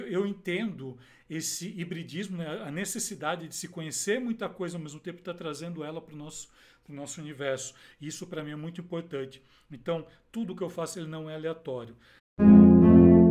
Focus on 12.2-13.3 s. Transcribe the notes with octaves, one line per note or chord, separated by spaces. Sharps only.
F2 G#3
F2 A3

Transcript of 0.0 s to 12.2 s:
eu entendo esse hibridismo, né? a necessidade de se conhecer muita coisa ao mesmo tempo e estar tá trazendo ela para o nosso, nosso universo. Isso para mim é muito importante. Então, tudo que eu faço ele não é aleatório.